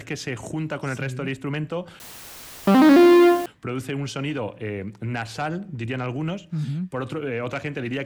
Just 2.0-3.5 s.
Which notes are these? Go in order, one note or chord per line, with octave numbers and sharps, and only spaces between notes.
G3
C4
D#4
C#4
F4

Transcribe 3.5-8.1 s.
produce un sonido eh, nasal, dirían algunos. Por otro, eh, otra gente diría